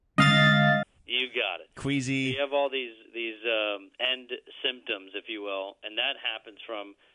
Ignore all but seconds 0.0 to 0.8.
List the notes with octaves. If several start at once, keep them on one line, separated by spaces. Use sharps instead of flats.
D3 G#3 C#4 D#5 F5 A6